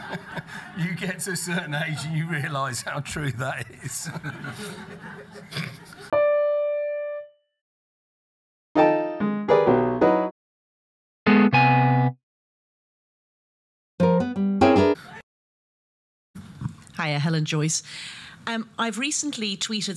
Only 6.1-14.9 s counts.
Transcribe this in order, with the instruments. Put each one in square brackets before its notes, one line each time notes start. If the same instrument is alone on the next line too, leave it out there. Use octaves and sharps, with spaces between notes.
[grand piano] D5
[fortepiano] D#4 F4 A4 D#5 G5 A5
G#3
G4 G#4 A#4 B4 D5
B1 F#3 B3 G4
F#3 D#4 E4 F#4 B4 D#5
[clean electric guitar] G#3 B3 G#4 A4
C3 B3 G#5
[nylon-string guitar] F3 A#4
B3
G3
C4 C#4 E4 G#4 A#4 G5
D4 G#4 A#4 B4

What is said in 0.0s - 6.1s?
you get to a certain age and you realise how true that is.